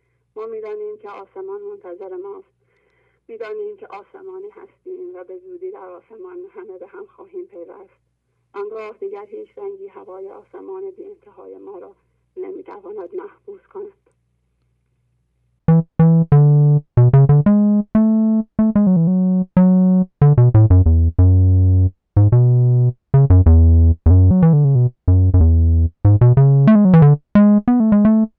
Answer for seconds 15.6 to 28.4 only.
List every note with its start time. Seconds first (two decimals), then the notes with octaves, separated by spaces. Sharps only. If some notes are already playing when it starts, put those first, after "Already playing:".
15.68 E3
15.99 E3
16.32 D3
16.97 B2
17.13 C#3
17.29 D3
17.46 G#3
17.95 A3
18.59 A3
18.75 G#3
18.87 F#3
18.96 E3
19.07 F#3
19.57 F#3
20.22 D3
20.38 B2
20.54 A2
20.70 F#2
20.86 E2
21.19 F#2
22.17 G#2
22.32 B2
23.14 C#3
23.30 F#2
23.46 E2
24.06 E2
24.11 F#2
24.31 F#3
24.42 E3
24.53 D3
24.65 C#3
24.75 B2
25.08 F#2
25.34 F#2
25.40 E2
26.05 G#2
26.21 B2
26.37 C#3
26.67 A3
26.75 G#3
26.85 F#3
26.94 E3
27.02 D3
27.35 G#3
27.68 B3
27.80 A3
27.92 G#3
28.05 A3